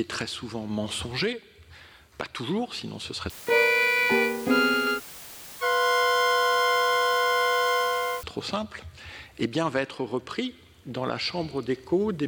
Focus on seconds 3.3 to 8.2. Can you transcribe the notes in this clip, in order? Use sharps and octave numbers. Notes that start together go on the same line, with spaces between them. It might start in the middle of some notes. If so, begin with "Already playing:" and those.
A#4 B4 D5 D7
A#3 G4 A5
B3 C4 G#4 B4 F6
B4 F5 C6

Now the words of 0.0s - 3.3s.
est très souvent mensonger, pas toujours, sinon ce serait